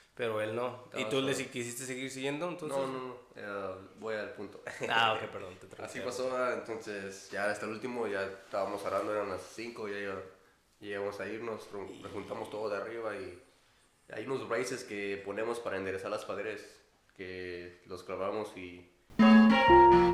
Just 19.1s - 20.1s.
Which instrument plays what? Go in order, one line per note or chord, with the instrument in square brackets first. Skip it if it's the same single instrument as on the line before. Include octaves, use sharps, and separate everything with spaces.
[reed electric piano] A3 [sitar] B3 G#4 C#5
[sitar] C4 A#4
[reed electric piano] C2 F4
[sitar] F3 A#3